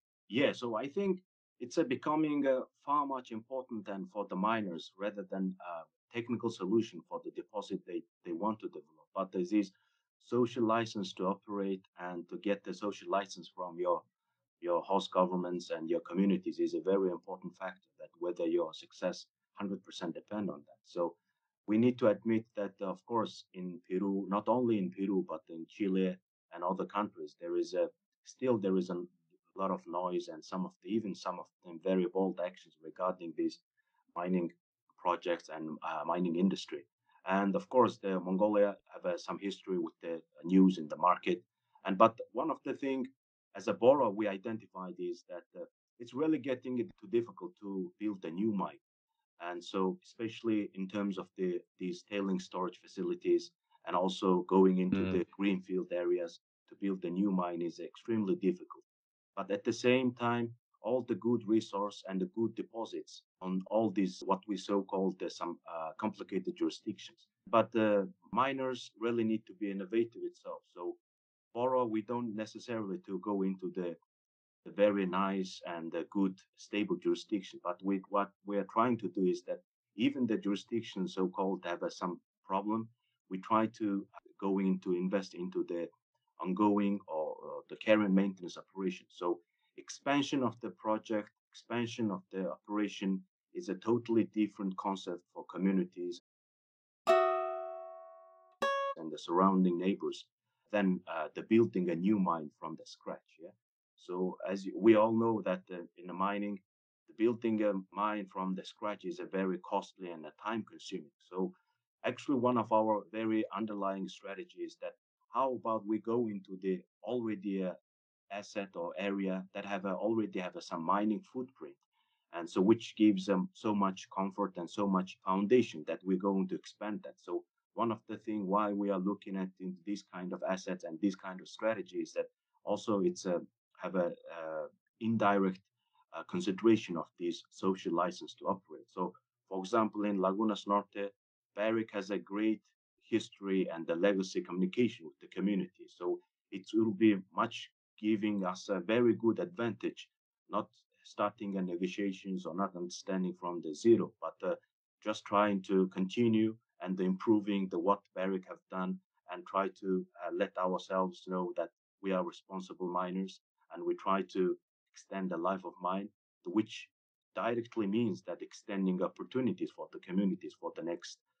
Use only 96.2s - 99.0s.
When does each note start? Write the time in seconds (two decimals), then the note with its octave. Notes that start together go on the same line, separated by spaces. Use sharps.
97.07 F#4 E5 D#6
98.62 C#5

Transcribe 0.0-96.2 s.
Yeah, so I think it's becoming uh, far much important than for the miners rather than a technical solution for the deposit they, they want to develop. But there's this social license to operate and to get the social license from your your host governments and your communities is a very important factor that whether your success 100% depend on that so we need to admit that of course in peru not only in peru but in chile and other countries there is a still there is a lot of noise and some of the, even some of them very bold actions regarding these mining projects and uh, mining industry and of course, the Mongolia have uh, some history with the news in the market. And but one of the thing as a Boroo we identified is that uh, it's really getting it too difficult to build a new mine. And so, especially in terms of the these tailing storage facilities and also going into mm. the greenfield areas to build a new mine is extremely difficult. But at the same time, all the good resource and the good deposits on all these what we so called uh, some uh, complicated jurisdictions. But the miners really need to be innovative itself. So Boroo we don't necessarily to go into the the very nice and uh, good stable jurisdiction. But with what we are trying to do is that even the jurisdictions so called have uh, some problem, we try to go into invest into the ongoing or uh, the care and maintenance operation. So expansion of the project, expansion of the operation is a totally different concept for communities